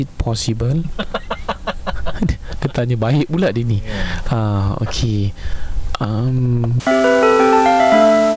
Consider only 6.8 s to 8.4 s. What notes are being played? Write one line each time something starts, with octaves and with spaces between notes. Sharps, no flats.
C4 G4 E5
B4
A4
C4 G4 G5
A5
F5
E5
A3 D4 A4 E5